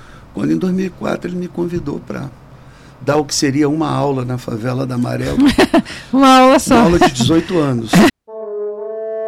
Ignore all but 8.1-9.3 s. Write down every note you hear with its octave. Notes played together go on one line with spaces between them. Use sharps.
A3
G#3
G#3
G#3
A3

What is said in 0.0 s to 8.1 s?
quando em 2004 ele me convidou para dar o que seria uma aula na favela da Amarela. uma aula só. Uma aula de 18 anos.